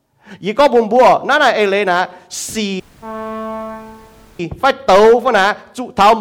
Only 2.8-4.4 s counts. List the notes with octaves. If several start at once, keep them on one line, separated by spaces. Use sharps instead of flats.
A3